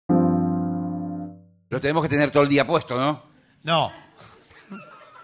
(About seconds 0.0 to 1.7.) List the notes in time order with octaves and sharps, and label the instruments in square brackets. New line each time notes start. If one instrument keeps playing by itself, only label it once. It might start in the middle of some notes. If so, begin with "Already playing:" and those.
[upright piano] G2 F3 C4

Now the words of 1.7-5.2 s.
Lo tenemos que tener todo el día puesto, ¿no? No.